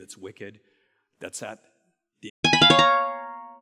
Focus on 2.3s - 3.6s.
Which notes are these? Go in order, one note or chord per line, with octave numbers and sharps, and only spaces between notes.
G#5
B5
F5
C#5
A#5